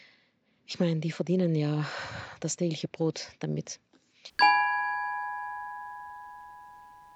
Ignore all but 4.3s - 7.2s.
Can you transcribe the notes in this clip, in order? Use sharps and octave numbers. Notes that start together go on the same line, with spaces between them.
G#5 B5 G#6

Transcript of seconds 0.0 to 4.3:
ich meine, die verdienen ja das tägliche Brot damit.